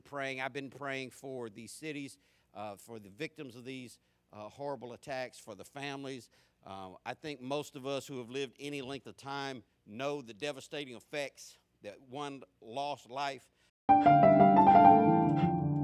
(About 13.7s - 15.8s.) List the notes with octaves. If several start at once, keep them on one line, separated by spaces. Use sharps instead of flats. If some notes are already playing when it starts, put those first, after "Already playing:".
D4 G5
D3 F5
G3 E5
G3 F5
E4 A5
G5
A3 F5
G5
A3
E3
D3
F2
D3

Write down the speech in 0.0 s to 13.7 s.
praying. I've been praying for these cities, for the victims of these horrible attacks, for the families. I think most of us who have lived any length of time know the devastating effects that one lost life